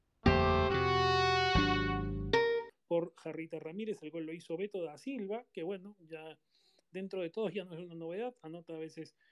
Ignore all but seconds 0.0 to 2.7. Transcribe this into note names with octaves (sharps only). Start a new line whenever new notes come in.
F#1 E2 A3 A#3 G4 C5
F2 C3 F#4
G#1 F#3 D4
A#4